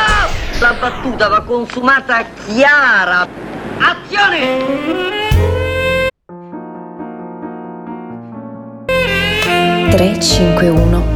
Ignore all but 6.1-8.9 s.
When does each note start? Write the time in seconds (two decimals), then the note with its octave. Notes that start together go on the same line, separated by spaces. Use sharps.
6.29 F3
6.52 A#3 D#4 F#4
6.75 F3
6.96 A#3 D#4 F#4
7.19 F3
7.42 A#3 D#4 F#4
7.64 F3
7.87 A#3 D#4 F#4
8.10 A#2
8.32 A3 C#4
8.55 A#2